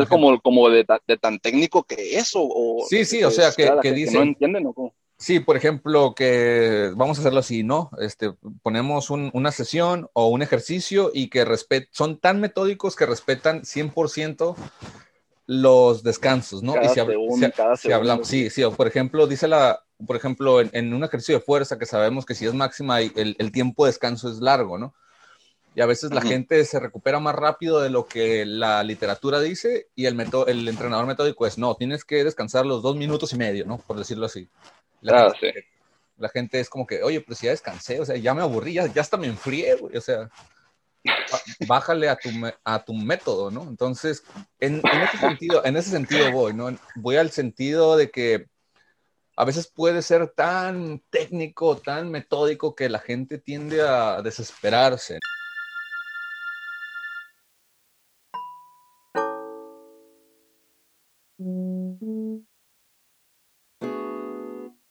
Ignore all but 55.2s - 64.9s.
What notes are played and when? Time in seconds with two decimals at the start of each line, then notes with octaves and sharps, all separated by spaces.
55.22 F6 A6
58.34 B5
59.15 C#4 E4 A4 C#5 A5 D6
61.40 F#3
62.02 A3
63.81 A3 B3 D4 F#4 G#4